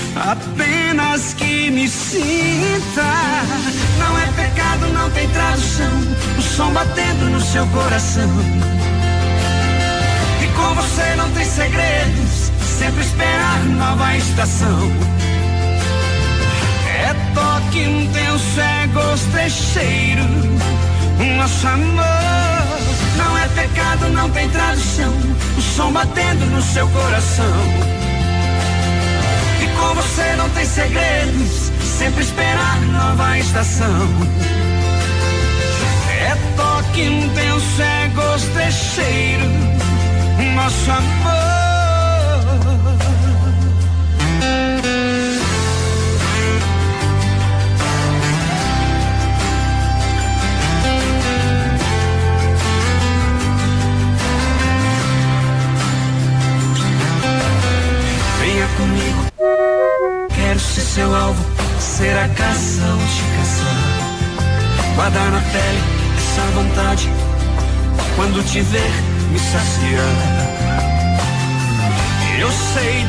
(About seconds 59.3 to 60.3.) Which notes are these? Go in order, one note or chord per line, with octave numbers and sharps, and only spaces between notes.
F#4 D#5
F#4
C5
F#4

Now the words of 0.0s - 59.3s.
apenas que me sinta. Não é pecado, não tem tradução, o som batendo no seu coração. E com você não tem segredos, sempre esperar nova estação. É toque intenso, é gosto, é cheiro, nosso amor. Não é pecado, não tem tradução, som batendo no seu coração. E com você não tem segredos, sempre esperar nova estação. É toque intenso, é gosto, é cheiro, nosso amor. Comigo,